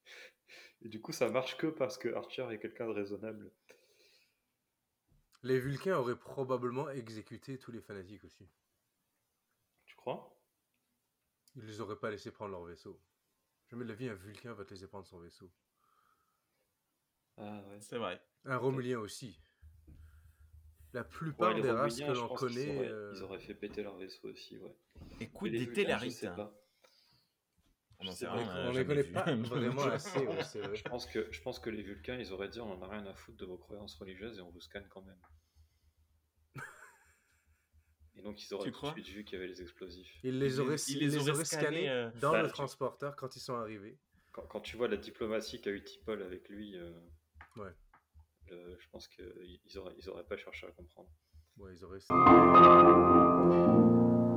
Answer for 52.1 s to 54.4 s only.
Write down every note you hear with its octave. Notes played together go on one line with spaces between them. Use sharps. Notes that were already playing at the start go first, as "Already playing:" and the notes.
Already playing: F2 C3 C6 D6 D#6
F2 C6
F3 D#6
D6
D#6
F2
F2
F3
A#2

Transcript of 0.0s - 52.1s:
Et du coup, ça marche que parce que Archer est quelqu'un de raisonnable. Les Vulcains auraient probablement exécuté tous les fanatiques aussi. Tu crois? Ils les auraient pas laissé prendre leur vaisseau. Jamais de la vie, un Vulcain va te laisser prendre son vaisseau. Ah ouais. c'est vrai. Un Romulien aussi. La plupart Ouais, des races que l'on connaît. auraient, euh, ils auraient fait péter leur vaisseau aussi, ouais. Écoute des Tellarites. pas. On a on les connaît vu. pas vraiment assez, ouais, vrai. Je pense que, je pense que les Vulcains, ils auraient dit on en a rien à foutre de vos croyances religieuses et on vous scanne quand même. Et donc ils auraient Tu tout de suite vu qu'il y avait les explosifs. Ils les auraient, ils ils les les auraient auraient scannés, scannés euh, dans bah, le tu- transporteur quand ils sont arrivés. Quand, quand tu vois la diplomatie qu'a eu Tipol avec lui, euh, Ouais. le- je pense qu'ils ils auraient, ils auraient pas cherché à comprendre. Ouais, ils auraient.